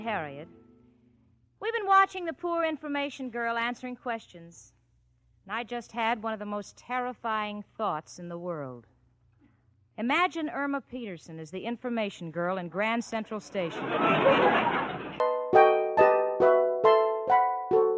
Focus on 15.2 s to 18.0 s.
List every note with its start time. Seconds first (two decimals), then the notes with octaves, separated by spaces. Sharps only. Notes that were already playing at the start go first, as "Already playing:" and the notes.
Already playing: B4 D#5 A5 C6
15.53 F#4 A4 D#5 G5
15.97 G4 B4 D#5 A5
16.40 F#4 B4 E5
16.84 A4 E5 A5 C6
17.27 C5 F#5 B5
17.71 F#4 A4 C5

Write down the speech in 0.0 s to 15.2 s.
Harriet. We've been watching the poor information girl answering questions. And I just had one of the most terrifying thoughts in the world. Imagine Irma Peterson as the information girl in Grand Central Station.